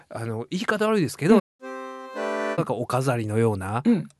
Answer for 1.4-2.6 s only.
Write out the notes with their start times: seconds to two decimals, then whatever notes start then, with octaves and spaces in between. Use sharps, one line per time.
1.62 C4 G4 C5
2.15 A3 D4 G4 B4